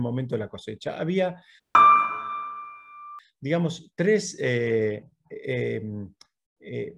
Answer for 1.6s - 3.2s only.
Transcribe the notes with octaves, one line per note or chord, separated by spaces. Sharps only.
D6